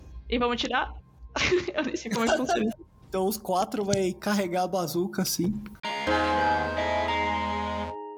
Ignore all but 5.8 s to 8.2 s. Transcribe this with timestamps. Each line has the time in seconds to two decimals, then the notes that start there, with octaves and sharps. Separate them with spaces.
5.85 G#3 F4 A#5
6.07 E2 G#2 C5
6.37 D#2 B4 G6
6.78 E4 A4 D#5
7.08 G#3 A#5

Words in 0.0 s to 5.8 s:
e vamos atirar. eu nem sei como é que funciona. Então os quatro vai carregar a bazuca assim.